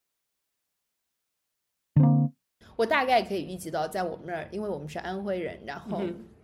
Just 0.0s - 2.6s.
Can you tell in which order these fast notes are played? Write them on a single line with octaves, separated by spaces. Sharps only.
D3 C4 A#3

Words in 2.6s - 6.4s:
我大概可以预计到，在我们那儿，因为我们是安徽人，然后嗯